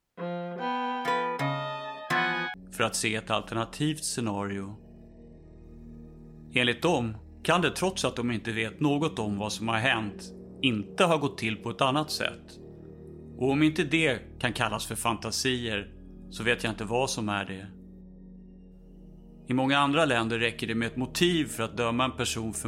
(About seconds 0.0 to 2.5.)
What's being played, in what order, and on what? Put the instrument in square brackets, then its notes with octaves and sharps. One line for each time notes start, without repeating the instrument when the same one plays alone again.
[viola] F3
B3 G5
[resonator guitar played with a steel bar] F3 B4
[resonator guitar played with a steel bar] C#3 [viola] D#5 A5
[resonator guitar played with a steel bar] E3 F3 B3 [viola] F#5 G#5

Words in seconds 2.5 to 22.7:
för att se ett alternativt scenario. Enligt dem kan det trots att de inte vet något om vad som har hänt inte ha gått till på ett annat sätt. Och om inte det kan kallas för fantasier så vet jag inte vad som är det. I många andra länder räcker det med ett motiv för att döma en person för